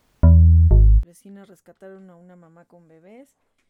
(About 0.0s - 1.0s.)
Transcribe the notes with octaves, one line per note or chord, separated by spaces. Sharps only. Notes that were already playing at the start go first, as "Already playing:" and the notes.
E2
G#1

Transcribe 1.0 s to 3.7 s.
vecinas rescataron a una mamá con bebés